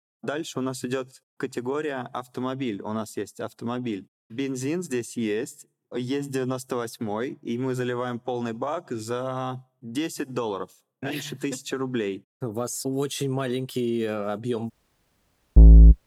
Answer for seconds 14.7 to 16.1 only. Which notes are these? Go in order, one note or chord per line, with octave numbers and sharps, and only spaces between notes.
A1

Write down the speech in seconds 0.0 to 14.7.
Дальше у нас идет категория автомобиль. У нас есть автомобиль. Бензин здесь есть. Есть 98 и мы заливаем полный бак за 10 долларов. Меньше тысячи рублей. У вас очень маленький э, объем